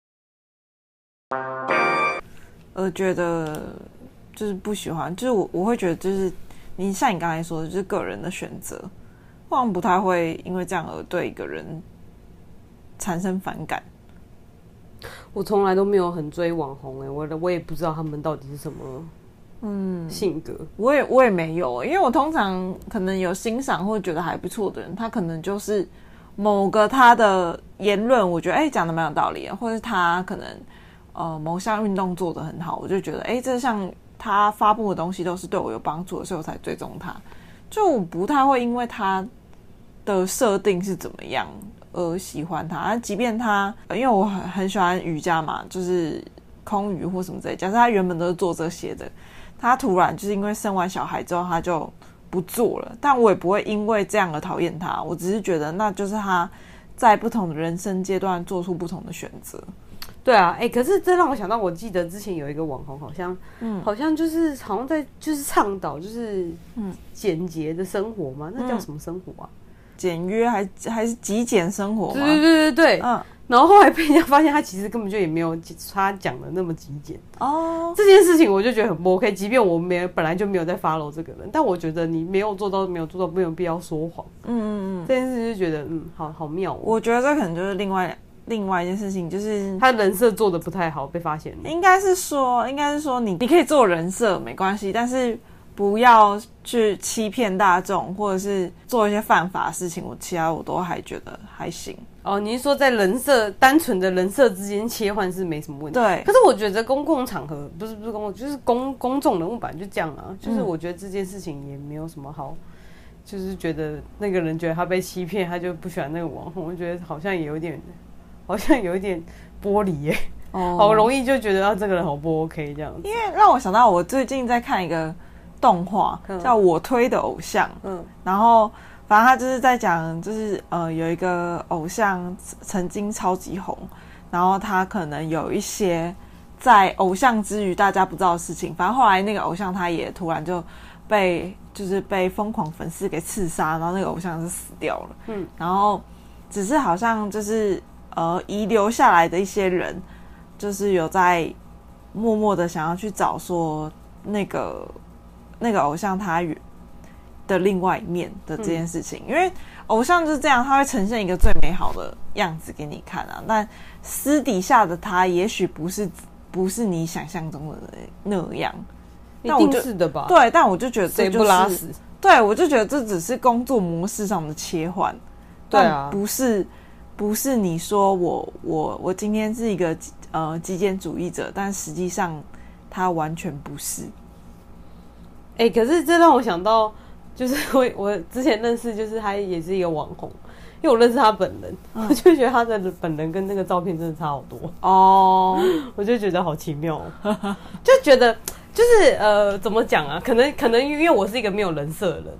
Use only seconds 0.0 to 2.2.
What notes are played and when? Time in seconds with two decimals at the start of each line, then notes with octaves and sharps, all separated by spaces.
1.31 C3
1.69 D#2 F3 D#4 D6